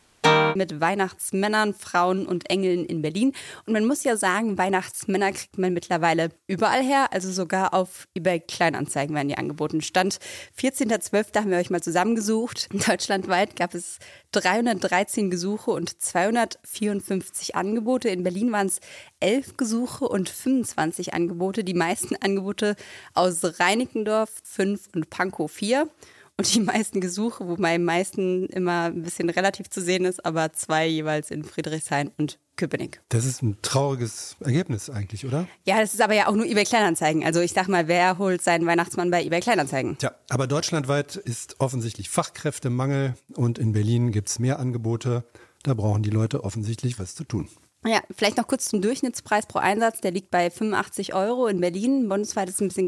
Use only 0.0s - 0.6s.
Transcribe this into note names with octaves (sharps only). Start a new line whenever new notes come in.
D#3 G3 A#3 A#4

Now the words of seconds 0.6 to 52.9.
mit Weihnachtsmännern, Frauen und Engeln in Berlin. Und man muss ja sagen, Weihnachtsmänner kriegt man mittlerweile überall her, also sogar auf eBay Kleinanzeigen werden die angeboten. Stand 14.12. haben wir euch mal zusammengesucht. Deutschlandweit gab es 313 Gesuche und 254 Angebote. In Berlin waren es 11 Gesuche und 25 Angebote. Die meisten Angebote aus Reinickendorf, 5 und Pankow 4. Und die meisten Gesuche, wobei am meisten immer ein bisschen relativ zu sehen ist, aber zwei jeweils in Friedrichshain und Köpenick. Das ist ein trauriges Ergebnis eigentlich, oder? Ja, das ist aber ja auch nur eBay Kleinanzeigen. Also ich sag mal, wer holt seinen Weihnachtsmann bei eBay Kleinanzeigen? Tja, aber deutschlandweit ist offensichtlich Fachkräftemangel und in Berlin gibt's mehr Angebote. Da brauchen die Leute offensichtlich was zu tun. Ja, vielleicht noch kurz zum Durchschnittspreis pro Einsatz. Der liegt bei 85 Euro in Berlin. Bundesweit ist es ein bisschen